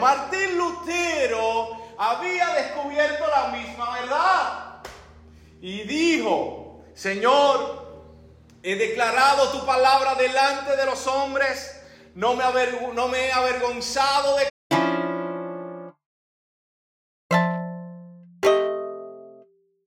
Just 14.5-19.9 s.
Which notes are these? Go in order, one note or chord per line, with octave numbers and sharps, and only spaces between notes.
F3 C#4 D4 E4
F3 C5 D5 E5 A5
C3 A3 G4 D#5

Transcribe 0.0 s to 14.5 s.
Martín Lutero había descubierto la misma verdad. Y dijo, Señor, he declarado tu palabra delante de los hombres, no me, no me he avergonzado de